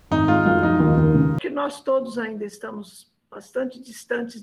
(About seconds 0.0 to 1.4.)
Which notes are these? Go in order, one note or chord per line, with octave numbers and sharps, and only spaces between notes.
G#1 D#4
G#3 F4
F#2 F4
F3 D#4
D#2
D#2
C#3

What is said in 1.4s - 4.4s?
que nós todos ainda estamos bastante distantes